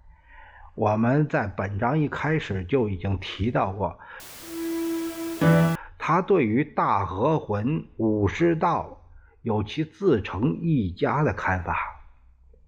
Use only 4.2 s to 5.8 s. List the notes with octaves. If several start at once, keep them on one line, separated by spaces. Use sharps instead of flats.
E4
E2 E3 D5 E5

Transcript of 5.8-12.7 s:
他对于大和魂武士道有其自成一家的看法。